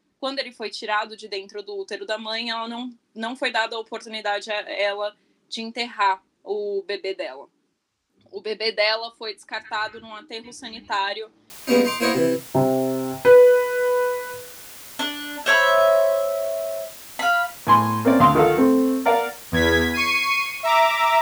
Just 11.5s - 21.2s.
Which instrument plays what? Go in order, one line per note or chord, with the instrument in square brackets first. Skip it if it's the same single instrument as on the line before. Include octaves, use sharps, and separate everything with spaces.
[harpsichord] G3 G#3 A#3 B3 C#4 D#4
D#4 C6 D6
A#3 E4 C5 C#5 D#5 F#5
C3 E3
[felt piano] C3
B4
[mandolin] D4
C5 C#5 E5 B5
F5 B5
[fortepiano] A2 G#5 C6
A#3 C4 C#4 D5
D2 F5 C6
D#3 F4 A4 F5 F#5
A3 C4
A#4 D5 F5 F#5
[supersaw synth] E2 G#6 B6
C#6 C7 D#7
E5 A#5 D6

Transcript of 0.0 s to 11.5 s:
quando ele foi tirado de dentro do útero da mãe, ela não, não foi dada a oportunidade a ela de enterrar o bebê dela. O bebê dela foi descartado num aterro sanitário